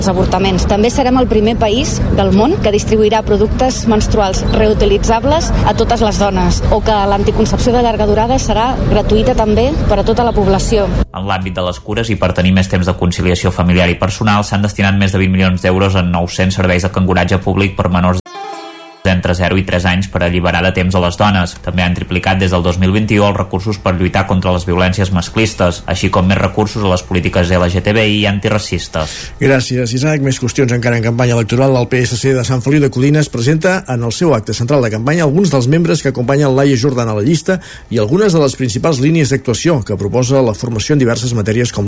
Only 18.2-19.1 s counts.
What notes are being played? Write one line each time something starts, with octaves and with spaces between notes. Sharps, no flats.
F4
G4
G#4
E4